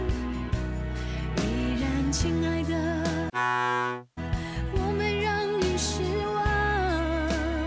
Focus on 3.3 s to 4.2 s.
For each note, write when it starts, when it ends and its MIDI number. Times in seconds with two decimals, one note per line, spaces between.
3.34 3.96 47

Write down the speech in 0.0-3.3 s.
依然，亲爱的，